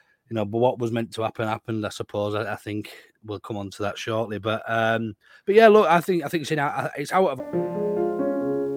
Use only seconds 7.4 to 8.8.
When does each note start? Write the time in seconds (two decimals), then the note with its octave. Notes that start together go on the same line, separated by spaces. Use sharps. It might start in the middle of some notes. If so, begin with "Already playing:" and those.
Already playing: D4
7.53 F3
7.75 G#3
7.97 F4
8.19 C#4
8.41 C#3